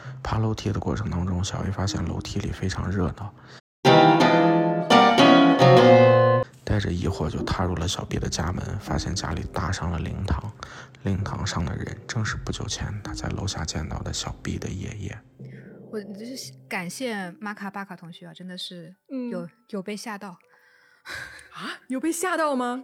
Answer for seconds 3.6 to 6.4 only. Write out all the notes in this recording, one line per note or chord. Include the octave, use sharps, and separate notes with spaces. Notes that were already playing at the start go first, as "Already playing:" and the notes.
D#3 E3 G3 A#3 G4
E3 F3 G#3 D4
G3 A#3 D4 A#4 D5 F#5
E3 F3 G#3 B3 C#4
C3 F3 F#3
A#2 B3 C5